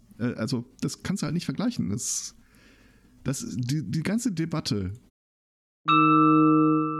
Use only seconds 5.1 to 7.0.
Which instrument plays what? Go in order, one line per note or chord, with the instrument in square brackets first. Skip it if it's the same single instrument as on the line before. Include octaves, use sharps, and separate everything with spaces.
[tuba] D#3 [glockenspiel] D6 E6 E7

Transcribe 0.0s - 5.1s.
äh, also das kannst du halt nicht vergleichen. Das, das, die, die ganze Debatte,